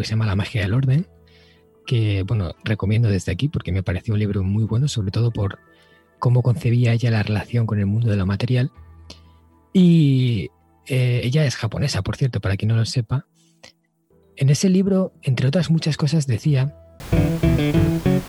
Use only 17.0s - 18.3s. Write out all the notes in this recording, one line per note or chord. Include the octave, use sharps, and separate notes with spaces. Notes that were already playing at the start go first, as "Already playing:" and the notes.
G#1 F#2 D3 E3
C#2 B2 E3
D3
G#1 F#2 D3 E3
C#3 F#3